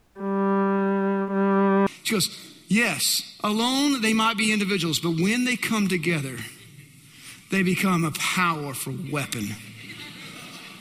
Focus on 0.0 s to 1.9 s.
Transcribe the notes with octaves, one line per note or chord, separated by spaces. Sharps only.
G3
G3